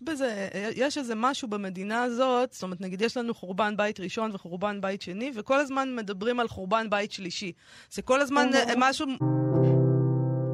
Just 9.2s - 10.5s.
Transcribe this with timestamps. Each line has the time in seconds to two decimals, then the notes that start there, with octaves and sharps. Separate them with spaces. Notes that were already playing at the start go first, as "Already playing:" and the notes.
Already playing: C3 D#3
9.52 C3 E3